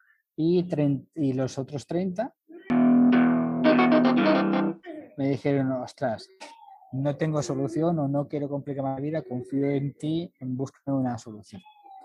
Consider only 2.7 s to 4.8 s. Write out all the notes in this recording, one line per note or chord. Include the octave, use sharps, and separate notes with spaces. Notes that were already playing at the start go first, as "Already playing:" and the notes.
Already playing: E2 B2
E2 B2
E2 D#4
B2
F#4
D#4
C4
G2 E3
D#4
C4
C4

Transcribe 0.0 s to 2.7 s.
Y, y los otros 30